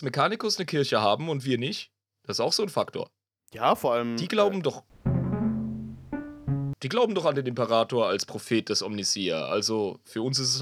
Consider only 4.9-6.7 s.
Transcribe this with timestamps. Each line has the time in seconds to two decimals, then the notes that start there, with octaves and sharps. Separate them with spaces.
5.06 E2 C3 F#3
5.14 F3
5.24 F#3
5.32 G#3
5.41 A3
6.13 D4
6.48 C#3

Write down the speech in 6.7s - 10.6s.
die glauben doch an den Imperator als Prophet des Omniseer. Also für uns ist es